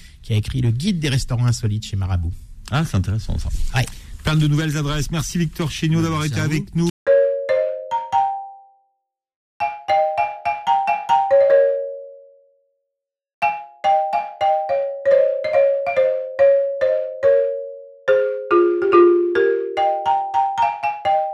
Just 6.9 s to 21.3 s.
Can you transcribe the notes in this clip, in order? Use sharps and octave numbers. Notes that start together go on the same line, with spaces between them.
A#4 C#5
C5 D#5
A#5
G5 A#5
F5 G#5
D#5 G5
F5 G#5
F5 G#5
G5 A#5
F5 G#5
G5 A#5
C#5
D#5
A#4 C#5
F5 G#5
D#5 G5
F5 G#5
D#5 G5
C#5 F5
C#5
C5 D#5
D#5
C#5 F5
F5
C5 D#5
C#5 F5
C5 D#5
A#4 C#5
G#4 C5
F4 G#4
G4
F4 G#4
G4 A#4
D#5 G5
G5 A#5
G5 A#5
A#5
F5 G#5
F5 G#5
D#5 G5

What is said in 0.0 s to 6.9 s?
qui a écrit le guide des restaurants insolites chez Marabout. Ah, c'est intéressant ça. Ouais. Plein de nouvelles adresses. Merci Victor Chéniaud d'avoir été avec nous.